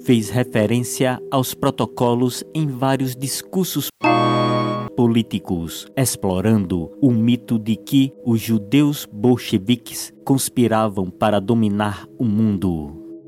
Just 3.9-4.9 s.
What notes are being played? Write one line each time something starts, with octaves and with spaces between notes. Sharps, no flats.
B2 G#3 D#4 F4 D5 F5 A5 C#6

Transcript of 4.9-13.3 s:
políticos, explorando o mito de que os judeus bolcheviques conspiravam para dominar o mundo.